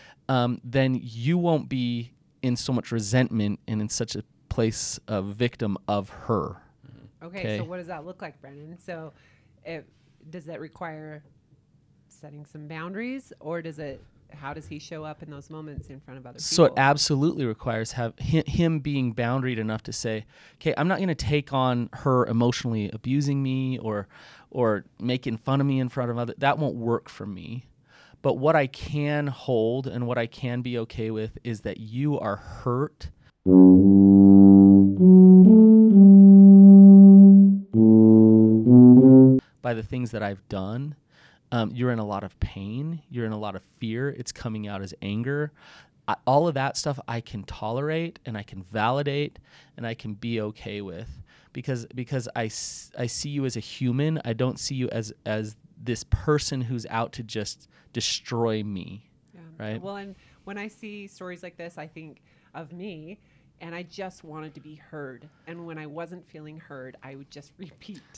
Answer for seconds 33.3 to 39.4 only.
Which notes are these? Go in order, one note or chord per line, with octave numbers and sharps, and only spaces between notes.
F#2
G2
F#3
A3
G3
A2
B2
C3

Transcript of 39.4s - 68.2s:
by the things that I've done. Um, you're in a lot of pain. You're in a lot of fear. It's coming out as anger. I, all of that stuff I can tolerate and I can validate and I can be okay with because because I, I see you as a human. I don't see you as as this person who's out to just destroy me. Yeah. Right. Well, and when I see stories like this, I think of me, and I just wanted to be heard. And when I wasn't feeling heard, I would just repeat,